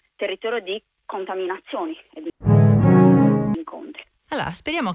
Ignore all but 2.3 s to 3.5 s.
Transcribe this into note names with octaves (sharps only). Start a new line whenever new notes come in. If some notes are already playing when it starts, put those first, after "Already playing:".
A2 D3 E3 G#3
C3 D#3 F#3 C#4
G#3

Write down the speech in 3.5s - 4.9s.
incontri. Allora, speriamo